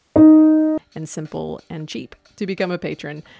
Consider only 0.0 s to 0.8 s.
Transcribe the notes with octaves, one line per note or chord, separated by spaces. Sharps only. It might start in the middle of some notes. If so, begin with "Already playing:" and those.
D#4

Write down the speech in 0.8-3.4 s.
and simple and cheap to become a patron.